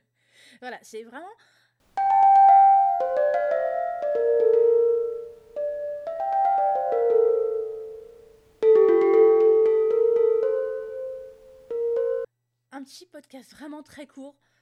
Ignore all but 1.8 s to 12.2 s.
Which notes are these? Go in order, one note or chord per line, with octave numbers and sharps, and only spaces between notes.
G5
A5
G5
G5
F5
C5
D5
F5
E5
D5
A#4
A4
A#4
D5
E5
G5
G5
F5
D5
C5
A#4
A4
A4
G4
F4
G4
A4
A4
A4
A#4
A4
C5
A#4
C5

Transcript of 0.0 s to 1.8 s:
voilà, c'est vraiment